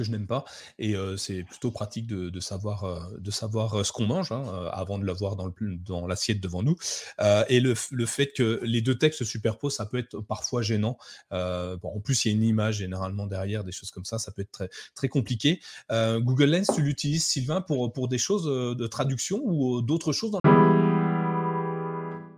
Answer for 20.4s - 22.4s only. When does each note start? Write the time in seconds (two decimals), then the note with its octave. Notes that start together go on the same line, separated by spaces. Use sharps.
20.44 E3 G3 G#3 B3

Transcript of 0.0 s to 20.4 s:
je n'aime pas, et euh, c'est plutôt pratique de, de savoir, euh, de savoir ce qu'on mange hein, avant de l'avoir dans, le, dans l'assiette devant nous. et le, le, fait que les deux textes se superposent, ça peut être parfois gênant. bon, en plus, il y a une image généralement derrière, des choses comme ça, ça peut être très, très compliqué. Google Lens, tu l'utilises, Sylvain, pour, pour des choses de traduction ou d'autres choses dans